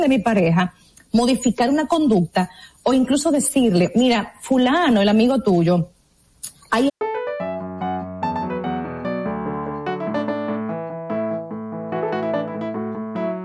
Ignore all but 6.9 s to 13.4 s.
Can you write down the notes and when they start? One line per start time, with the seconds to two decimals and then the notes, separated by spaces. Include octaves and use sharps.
7.01 A4
7.14 B4
7.27 D5
7.40 F#2 E5
7.60 F#2
7.81 F#2 F#5
8.02 F#2
8.22 E2 A5
8.36 A5
8.42 F#3
8.50 B4
8.64 E2 F#5
8.85 B2
9.04 F#3 D5
9.25 D2
9.46 D3
9.66 D3
9.86 F#3 F#4
10.00 E4
10.07 A2
10.14 D4
10.28 A2 D4
10.48 A2
10.69 E3
10.90 E3
11.10 A2 E4
11.30 E3
11.51 A2
11.72 E3
11.92 E3 F#4
12.03 A4
12.12 A2 F#4
12.23 E4
12.33 E3 D4
12.48 E4
12.54 A2
12.61 E4
12.74 A2 F#4
12.95 A2
13.15 F#3 E4